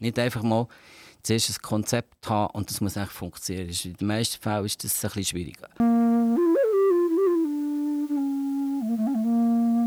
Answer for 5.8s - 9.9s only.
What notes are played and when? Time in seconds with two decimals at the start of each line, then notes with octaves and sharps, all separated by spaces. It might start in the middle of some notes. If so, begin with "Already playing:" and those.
Already playing: A#3
6.37 F4
6.46 E4
6.55 C#5
6.64 A4
6.73 G4
6.91 F4
7.09 E4
7.17 G4
7.27 F4
7.35 E4
7.45 D4
8.09 D4
8.17 C#4
8.82 A3
8.89 A#3
8.97 A3
9.07 C#4
9.15 A3
9.24 A#3